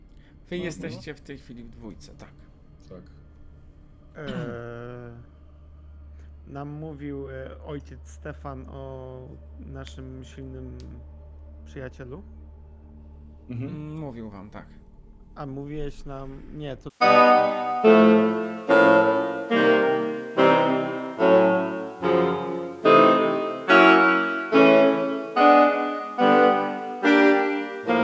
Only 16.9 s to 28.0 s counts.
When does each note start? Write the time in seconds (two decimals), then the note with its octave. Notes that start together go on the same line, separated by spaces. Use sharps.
17.01 B2 G3 B3 D#4
17.84 A2 F3 A3
18.67 A2 F3 A#3 C#4
19.51 C3 D#3 G3 A#3
20.35 C3 E3 G3 C4 D#4
21.18 A2 F#3 A3 C#4
22.01 F#2 C#3 F3
22.84 C3 E3 A3 C4 D#4
23.68 F#3 A#3 C#4 E4
24.52 C#3 E3 A3 C#4
25.35 G#3 B3 D4
26.19 D3 G3 B3
27.02 G3 A#3 D4 G4
27.85 A2 F3 A#3